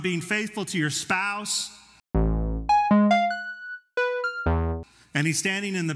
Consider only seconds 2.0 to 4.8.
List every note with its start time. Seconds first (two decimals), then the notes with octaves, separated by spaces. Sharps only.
2.15 A1
2.69 G#5
2.91 G#3
3.11 F5
3.30 F#6
3.97 B4
4.24 F6
4.46 E2